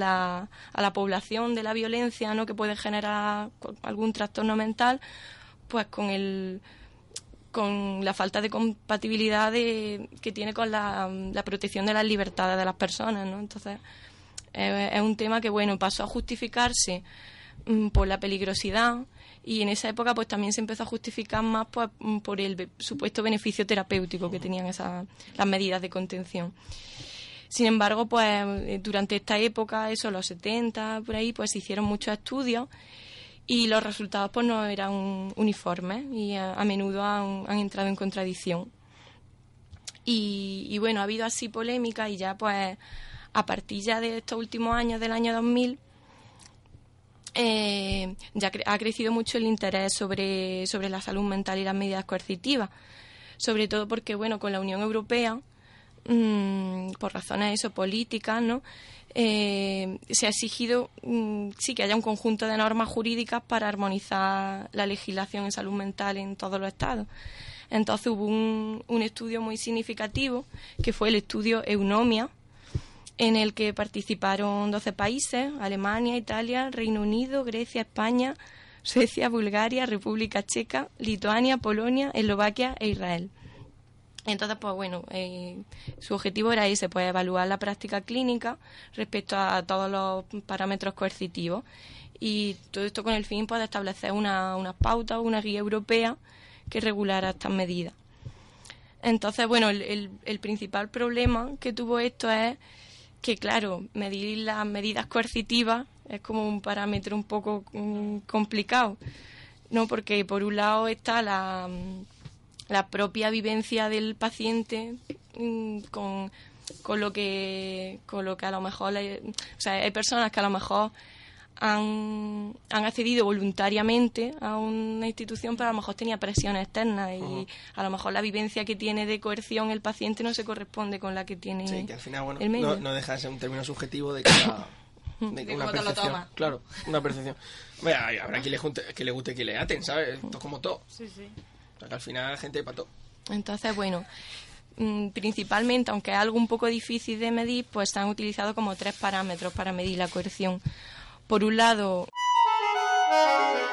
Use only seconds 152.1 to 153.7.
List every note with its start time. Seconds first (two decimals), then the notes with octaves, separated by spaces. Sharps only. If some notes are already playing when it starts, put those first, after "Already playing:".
152.16 B5
152.34 A#5
152.46 A4
152.61 G#4
152.75 F#5
153.09 D#4
153.26 C#4
153.39 G#4
153.54 B3